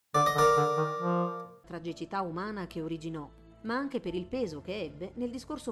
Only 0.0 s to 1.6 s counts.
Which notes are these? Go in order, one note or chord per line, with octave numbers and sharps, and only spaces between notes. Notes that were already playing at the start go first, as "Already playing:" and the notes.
D3 D5
D#5
D3
A#4 D5
D3
D#3
F3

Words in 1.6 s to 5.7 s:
tragicità umana che originò, ma anche per il peso che ebbe nel discorso